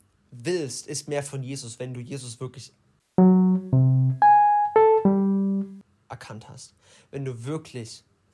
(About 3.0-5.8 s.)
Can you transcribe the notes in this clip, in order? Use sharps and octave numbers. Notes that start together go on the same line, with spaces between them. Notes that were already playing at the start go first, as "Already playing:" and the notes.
F#3
C3
G#5
A4
G3